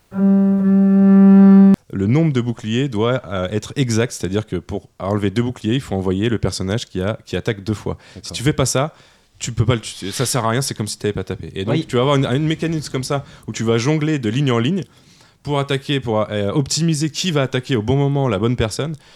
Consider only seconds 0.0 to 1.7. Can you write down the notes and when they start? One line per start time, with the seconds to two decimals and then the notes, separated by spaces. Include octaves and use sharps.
0.14 G3
0.63 G3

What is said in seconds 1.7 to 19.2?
Le nombre de boucliers doit euh, être exact, c'est-à-dire que pour enlever deux boucliers, il faut envoyer le personnage qui, a, qui attaque deux fois. Si tu fais pas ça, tu peux pas le tuer. Ça sert à rien, c'est comme si tu n'avais pas tapé. Et donc, Oui. tu vas avoir une, une mécanisme comme ça où tu vas jongler de ligne en ligne pour attaquer, pour euh, optimiser qui va attaquer au bon moment la bonne personne,